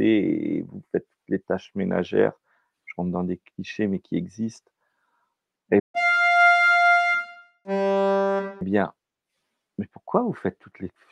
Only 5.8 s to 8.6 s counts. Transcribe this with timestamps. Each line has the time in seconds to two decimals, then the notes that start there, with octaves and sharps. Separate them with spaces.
5.96 F5
7.67 G3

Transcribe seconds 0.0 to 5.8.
et vous faites toutes les tâches ménagères. Je rentre dans des clichés, mais qui existent. Eh